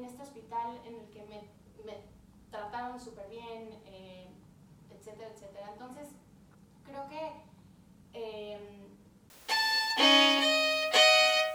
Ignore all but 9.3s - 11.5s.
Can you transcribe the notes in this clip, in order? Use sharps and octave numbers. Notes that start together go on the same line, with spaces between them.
A5
C#4 D#4
D#5
D#5 F#5